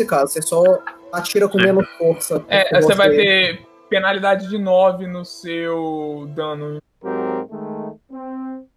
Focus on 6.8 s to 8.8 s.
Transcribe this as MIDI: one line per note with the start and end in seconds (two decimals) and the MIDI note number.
7.04 7.41 44
7.04 7.41 54
7.04 7.41 60
7.04 7.41 67
7.04 7.41 70
7.51 7.90 51
7.51 7.90 56
7.51 7.90 57
8.12 8.60 60